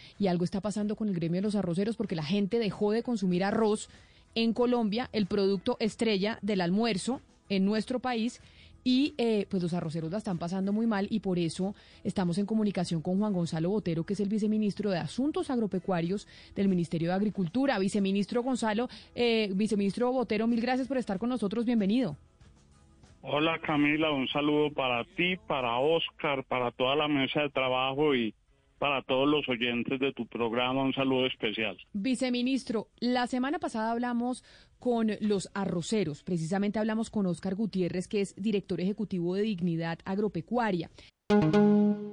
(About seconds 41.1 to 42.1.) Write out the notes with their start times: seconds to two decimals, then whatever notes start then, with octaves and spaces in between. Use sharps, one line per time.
41.30 G#3
41.42 D#3
41.53 G#3